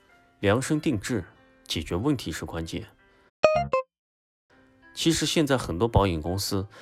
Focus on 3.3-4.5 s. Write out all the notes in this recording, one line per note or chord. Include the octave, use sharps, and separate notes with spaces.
D#5
C#2 F5
C5